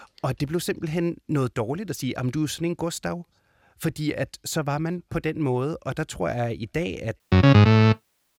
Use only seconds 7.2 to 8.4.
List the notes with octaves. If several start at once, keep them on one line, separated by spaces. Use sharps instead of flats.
F#2
C#3
G#2
A2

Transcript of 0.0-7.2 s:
Og det blev simpelthen noget dårligt at sige, om du er sådan en Gustav. Fordi at så var man på den måde, og der tror jeg i dag, at